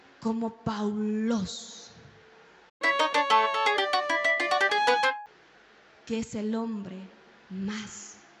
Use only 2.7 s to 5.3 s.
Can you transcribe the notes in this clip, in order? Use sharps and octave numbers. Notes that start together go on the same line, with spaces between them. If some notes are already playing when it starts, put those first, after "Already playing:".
E4 C#5 E5
D#4 D#5
D4 C#5 D5
A3 A4
A4
G#4
G4 D5
F#4
E4
E4
F4 D5
F#4
G4
G#4 G#5
B3 B4
C4 C5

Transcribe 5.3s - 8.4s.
que es el hombre más